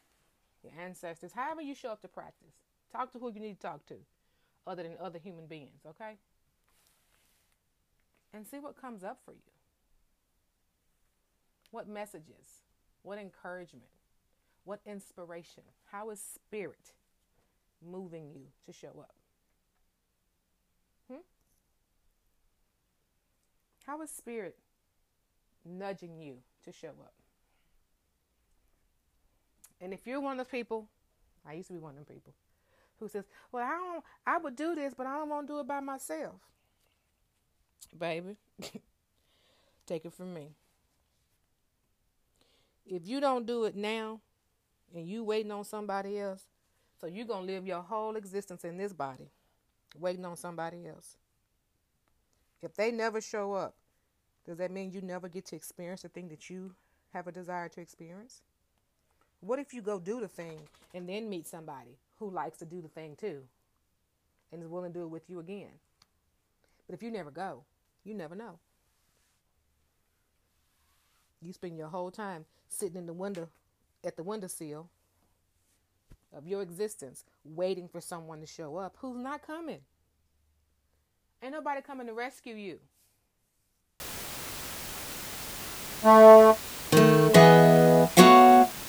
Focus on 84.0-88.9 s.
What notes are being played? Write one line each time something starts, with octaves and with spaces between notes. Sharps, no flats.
A3
D#3 A3
E3 B3 G#4 B4 D#5 E5
A3 B3 F#4 C#5 F5 F#5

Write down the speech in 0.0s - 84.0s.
your ancestors, however you show up to practice. Talk to who you need to talk to, other than other human beings, okay? And see what comes up for you. What messages? What encouragement? What inspiration? How is spirit moving you to show up? How is spirit nudging you to show up? And if you're one of those people, I used to be one of them people who says, "Well, I don't I would do this, but I don't want to do it by myself." Baby, take it from me if you don't do it now and you waiting on somebody else, so you're to live your whole existence in this body waiting on somebody else. If they never show up, does that mean you never get to experience the thing that you have a desire to experience? What if you go do the thing and then meet somebody who likes to do the thing too and is willing to do it with you again? But if you never go, you never know. You spend your whole time sitting in the window at the windowsill of your existence waiting for someone to show up who's not coming. Ain't nobody coming to rescue you.